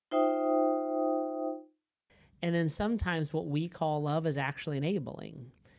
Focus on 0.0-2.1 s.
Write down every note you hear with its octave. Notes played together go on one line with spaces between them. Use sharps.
D#4 F4 C5 E5 G5 D#6